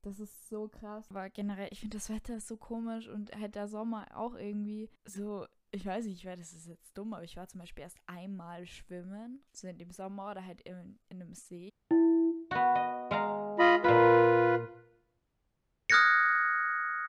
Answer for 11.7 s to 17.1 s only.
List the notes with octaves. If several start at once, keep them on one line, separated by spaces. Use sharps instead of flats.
E4
B3 F#4
D#5
G#3 F5 A#5
F4 D#5 B5
A#2 F4 B4 B5
D#6 F6 F#6 G#6 A#6 C#7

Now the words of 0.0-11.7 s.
Das ist so krass. Aber generell, ich finde das Wetter ist so komisch und halt der Sommer auch irgendwie so ich weiß nicht, ich weiß, das ist jetzt dumm, aber ich war zum Beispiel erst einmal schwimmen, so in dem Sommer oder halt in, in einem See.